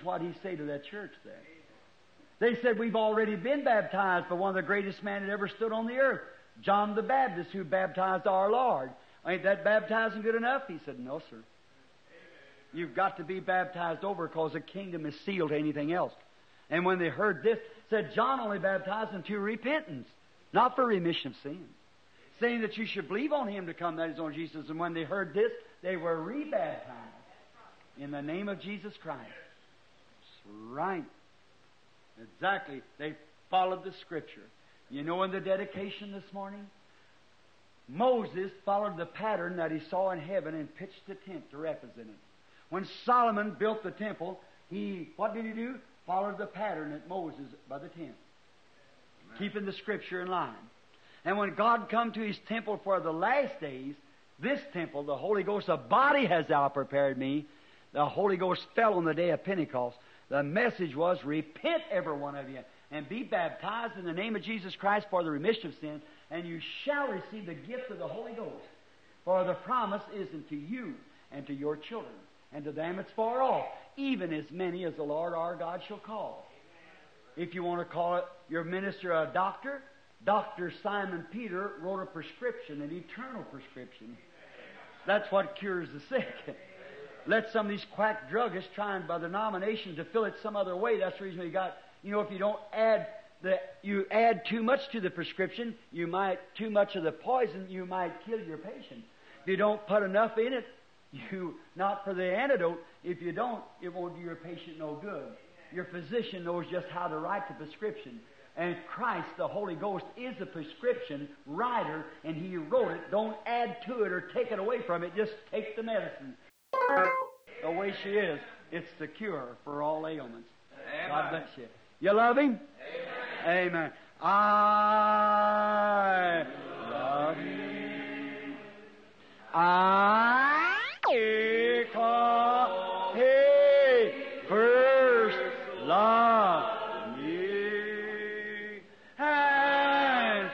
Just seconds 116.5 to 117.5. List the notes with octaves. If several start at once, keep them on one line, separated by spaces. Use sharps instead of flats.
C5
B4
C#4
F#3
C5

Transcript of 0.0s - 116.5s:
what he say to that church there. They said, We've already been baptized by one of the greatest men that ever stood on the earth, John the Baptist, who baptized our Lord. Ain't that baptizing good enough? He said, No, sir. You've got to be baptized over because the kingdom is sealed to anything else. And when they heard this, said John only baptized unto repentance, not for remission of sins. Saying that you should believe on him to come, that is on Jesus. And when they heard this, they were rebaptized in the name of Jesus Christ. That's right. Exactly. They followed the scripture. You know in the dedication this morning? Moses followed the pattern that he saw in heaven and pitched the tent to represent it. When Solomon built the temple, he, what did he do? Followed the pattern that Moses by the tent. Amen. Keeping the scripture in line. And when God come to his temple for the last days, this temple, the Holy Ghost, the body has thou prepared me. The Holy Ghost fell on the day of Pentecost. The message was, repent every one of you and be baptized in the name of Jesus Christ for the remission of sin, and you shall receive the gift of the Holy Ghost. For the promise is unto you and to your children and to them it's far off, even as many as the Lord our God shall call. If you want to call it your minister a doctor, Dr. Simon Peter wrote a prescription, an eternal prescription. That's what cures the sick. Let some of these quack druggists trying by the nomination to fill it some other way. That's the reason we got, you know, if you don't add the, you add too much to the prescription, you might, too much of the poison, you might kill your patient. If you don't put enough in it, you, not for the antidote. If you don't, it won't do your patient no good. Your physician knows just how to write the prescription. And Christ, the Holy Ghost, is a prescription writer, and He wrote it. Don't add to it or take it away from it. Just take the medicine